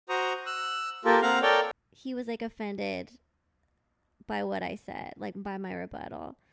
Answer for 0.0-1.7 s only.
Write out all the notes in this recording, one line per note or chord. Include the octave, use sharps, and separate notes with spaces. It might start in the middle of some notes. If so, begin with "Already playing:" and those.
F#4 C5 A#5 C#6 D#6
E6 F#6
A#3 F4 G4 A4 A#4
A#3 C4 F5 F#5 A#5
A4 A#4 C#5 D5 G5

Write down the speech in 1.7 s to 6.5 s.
he was like offended by what I said, like by my rebuttal.